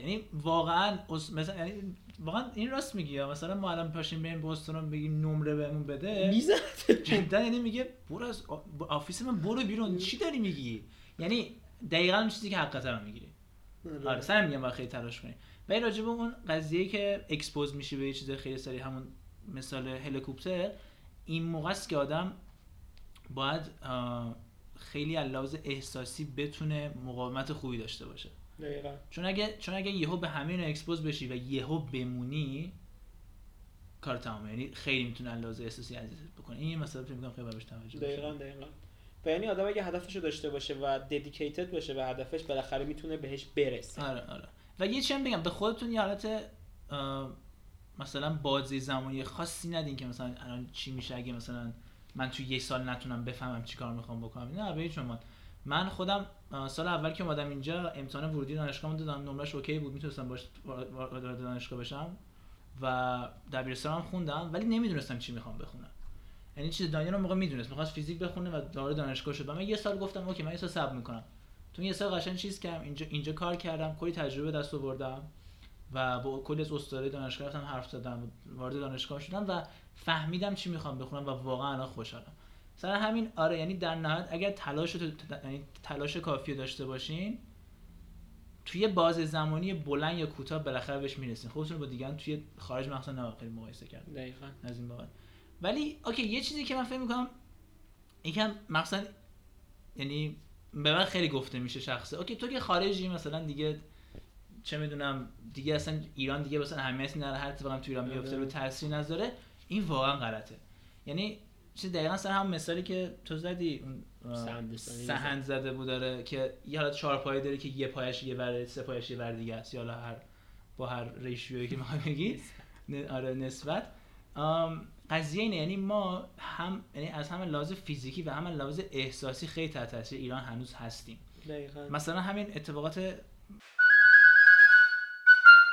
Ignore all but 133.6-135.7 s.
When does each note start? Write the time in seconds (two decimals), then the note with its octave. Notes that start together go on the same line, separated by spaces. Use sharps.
133.79 F#6
133.90 G#6
134.01 F#6
134.13 G#6
134.23 F#6
134.36 G#6
134.47 F#6
134.57 G#6
134.68 F#6
135.26 F#6
135.45 F6